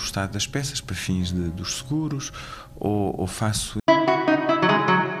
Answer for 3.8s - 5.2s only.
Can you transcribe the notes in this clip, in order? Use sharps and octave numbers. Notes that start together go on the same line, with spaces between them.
E4
F#4
D#4
E4
F#3
G#3
F#3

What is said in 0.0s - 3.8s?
estado das peças para fins de, dos seguros ou, ou faço